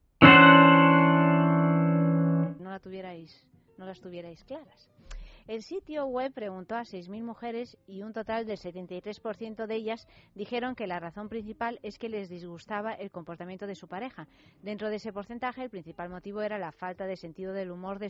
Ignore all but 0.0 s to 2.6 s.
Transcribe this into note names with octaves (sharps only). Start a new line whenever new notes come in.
E3 C#4 D4 C5 F#5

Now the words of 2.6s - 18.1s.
no la tuvierais, no las tuvierais claras. El sitio web preguntó a 6.000 mujeres y un total del 73% de ellas dijeron que la razón principal es que les disgustaba el comportamiento de su pareja. Dentro de ese porcentaje, el principal motivo era la falta de sentido del humor de